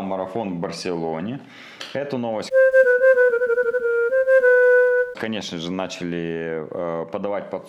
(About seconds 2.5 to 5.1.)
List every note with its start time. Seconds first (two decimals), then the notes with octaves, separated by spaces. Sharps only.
2.52 C5
2.73 C5
2.85 B4
3.00 C5
3.15 B4
3.31 A#4
3.39 B4
3.48 A#4
3.56 B4
3.64 A#4
3.72 B4
3.81 A#4
4.10 C5
4.26 C5
4.41 B4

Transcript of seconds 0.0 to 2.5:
марафон в Барселоне. Эту новость,